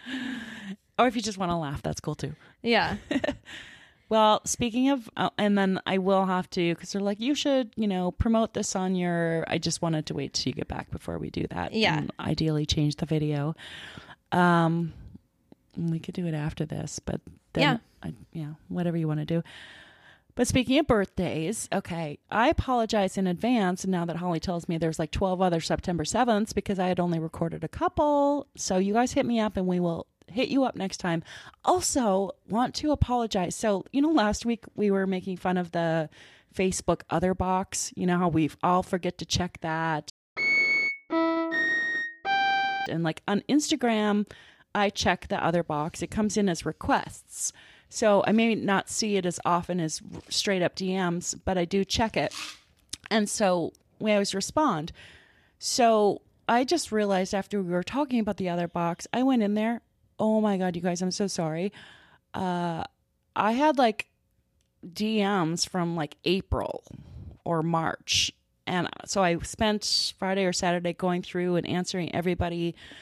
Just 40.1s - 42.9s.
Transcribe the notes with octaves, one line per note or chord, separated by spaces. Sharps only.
C#7
E4
A#6
G5